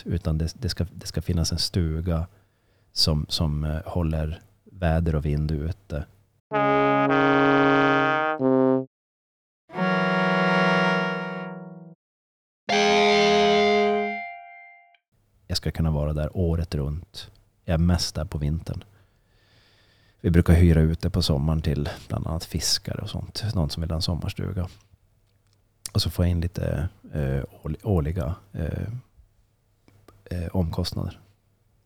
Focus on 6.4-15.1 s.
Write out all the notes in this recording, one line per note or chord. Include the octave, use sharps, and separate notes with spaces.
C#3 G#3
D#3
C3
E3 F#3 A#4
G#3 F5 G5